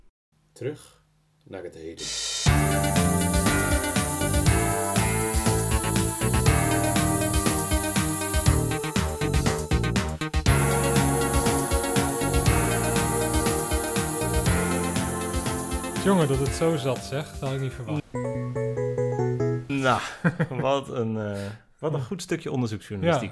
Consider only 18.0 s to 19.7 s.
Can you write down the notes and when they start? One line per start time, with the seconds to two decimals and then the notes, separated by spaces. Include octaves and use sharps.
18.14 B2 B4
18.24 A4 C#5
18.35 B2
18.55 B2 A4 C#5
18.77 B2 G#4 B4
18.98 B2 G#4 B4
19.12 G#4
19.19 B2 F#4 A4
19.40 B2 E4 G#4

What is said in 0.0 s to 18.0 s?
Terug naar het heden. Jongen, dat het zo zat zegt, dat had ik niet verwacht.